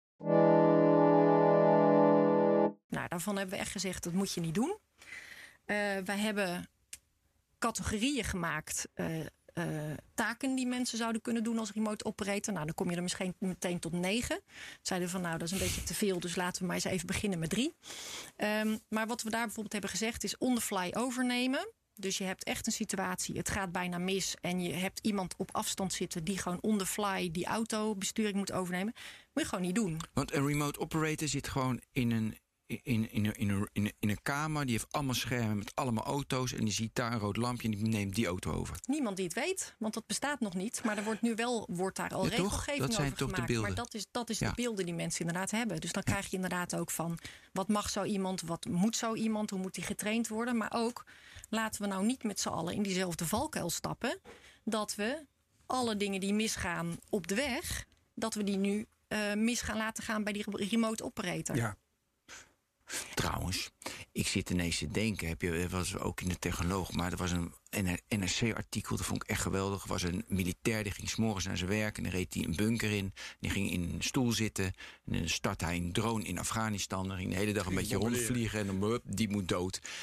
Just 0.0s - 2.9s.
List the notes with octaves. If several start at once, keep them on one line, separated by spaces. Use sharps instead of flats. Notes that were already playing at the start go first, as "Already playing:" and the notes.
E3 G#3 D4